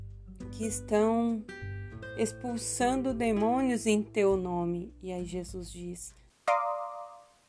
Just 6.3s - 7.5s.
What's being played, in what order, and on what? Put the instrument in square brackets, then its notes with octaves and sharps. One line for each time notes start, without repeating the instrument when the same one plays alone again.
[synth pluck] D5 F5 A#5 C6 D6 D#6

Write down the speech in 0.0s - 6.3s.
que estão expulsando demônios em teu nome. E aí Jesus diz: